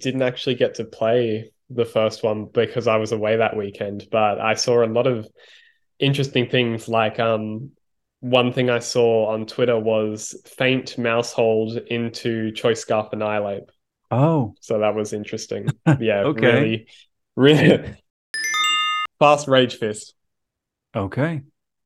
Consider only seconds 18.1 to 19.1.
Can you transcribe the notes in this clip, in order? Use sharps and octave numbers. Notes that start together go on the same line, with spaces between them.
A6
C7
D#6
F7